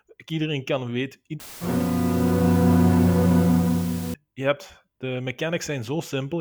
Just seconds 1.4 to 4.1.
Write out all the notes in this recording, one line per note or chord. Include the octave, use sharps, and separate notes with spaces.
F#2 B2 F3 B3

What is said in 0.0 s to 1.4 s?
Iedereen kan weten.